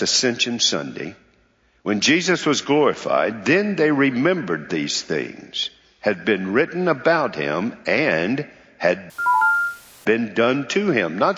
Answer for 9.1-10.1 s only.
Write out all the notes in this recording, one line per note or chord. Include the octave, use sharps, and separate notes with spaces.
F6
B5
A5
F6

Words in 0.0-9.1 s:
Ascension Sunday, when Jesus was glorified, then they remembered these things had been written about him and had